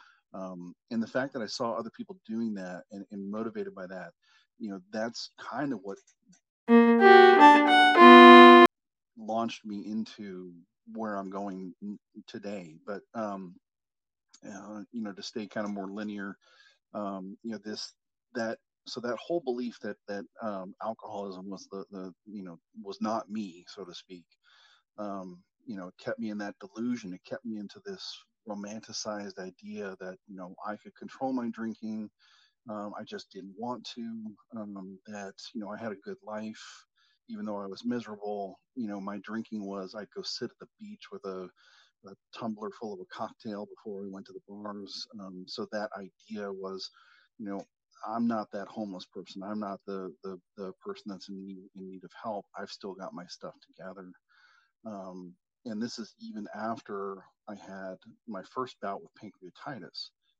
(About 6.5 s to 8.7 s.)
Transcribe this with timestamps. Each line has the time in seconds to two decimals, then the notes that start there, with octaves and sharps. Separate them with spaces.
6.69 A#3
7.01 F#4 G4
7.38 D4 A5
7.67 F#5
7.97 B3 F4